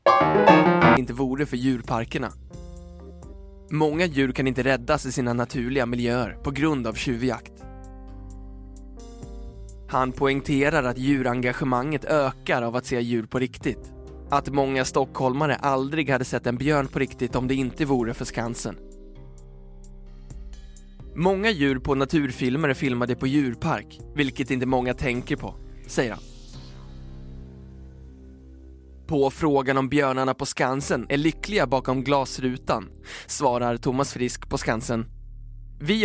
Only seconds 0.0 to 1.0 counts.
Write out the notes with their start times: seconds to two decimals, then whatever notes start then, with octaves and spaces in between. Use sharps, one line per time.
0.06 C#5 G5 C6 D6
0.21 D#2
0.35 G#3 B4
0.47 D#3 F3 C#5 A5
0.66 F3
0.82 E2 A#2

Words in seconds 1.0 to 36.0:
inte vore för djurparkerna. Många djur kan inte räddas i sina naturliga miljöer på grund av tjuvjakt. Han poängterar att djurengagemanget ökar av att se djur på riktigt. Att många stockholmare aldrig hade sett en björn på riktigt om det inte vore för Skansen. Många djur på naturfilmer är filmade på djurpark, vilket inte många tänker på, säger han. På frågan om björnarna på Skansen är lyckliga bakom glasrutan svarar Thomas Frisk på Skansen vi